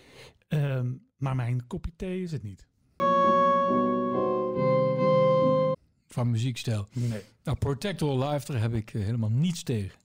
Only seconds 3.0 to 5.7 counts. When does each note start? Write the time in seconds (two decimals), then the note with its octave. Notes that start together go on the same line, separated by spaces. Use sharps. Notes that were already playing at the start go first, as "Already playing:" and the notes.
Already playing: B1 A#2 F3 C#5
3.24 B1 A#2 F3
3.67 B2 G3 B3 D#4 F#4
4.11 B2 G3 B3 D#4 F#4 C5
4.55 C3 D#3 G3 C4 C5
4.97 C3 D#3 G3 C4 C5
5.41 G#2 D#3 G3 C4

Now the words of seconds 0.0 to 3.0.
Ehm, maar mijn kopje thee is het niet.